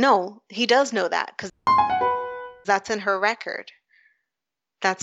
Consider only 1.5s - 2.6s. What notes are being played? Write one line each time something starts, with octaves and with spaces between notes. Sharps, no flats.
C6
G#5
F#5
B4